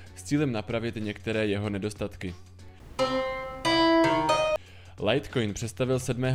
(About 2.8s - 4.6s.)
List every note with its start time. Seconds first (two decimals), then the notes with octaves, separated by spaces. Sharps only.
2.99 C4
3.65 E4
4.04 D#3
4.29 D#5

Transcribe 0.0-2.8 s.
s cílem napravit některé jeho nedostatky.